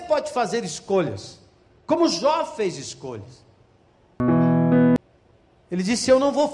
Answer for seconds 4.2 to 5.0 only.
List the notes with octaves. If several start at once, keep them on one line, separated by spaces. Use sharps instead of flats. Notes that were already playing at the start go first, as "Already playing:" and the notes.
Already playing: B2
E3
B3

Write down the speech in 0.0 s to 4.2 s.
pode fazer escolhas. Como Jó fez escolhas.